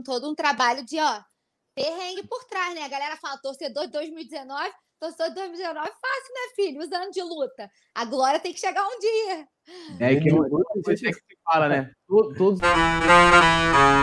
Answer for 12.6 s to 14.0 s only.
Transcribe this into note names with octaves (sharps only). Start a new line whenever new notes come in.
F3
E3
E3
F3
F3
E3
C#3